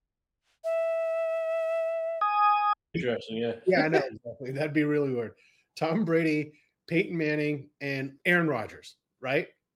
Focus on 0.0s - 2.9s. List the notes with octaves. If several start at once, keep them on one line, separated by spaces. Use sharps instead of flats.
E5
G#5 D#6